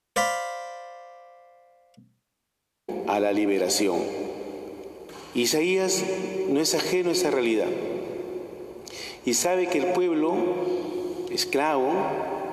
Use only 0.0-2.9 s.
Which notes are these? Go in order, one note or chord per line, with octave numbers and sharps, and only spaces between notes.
C5 D5 F5 B5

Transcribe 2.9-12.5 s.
a la liberación. Isaías no es ajeno a esa realidad y sabe que el pueblo esclavo,